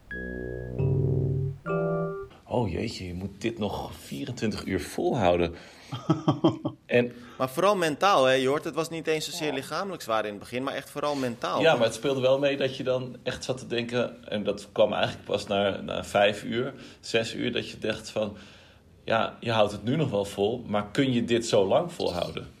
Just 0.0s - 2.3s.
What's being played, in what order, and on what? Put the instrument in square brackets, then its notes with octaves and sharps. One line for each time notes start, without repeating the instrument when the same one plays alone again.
[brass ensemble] B1 [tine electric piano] G#6
[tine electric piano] G2 C#3 G4
[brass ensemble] E3 F3 D5 [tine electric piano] G4 D6 F6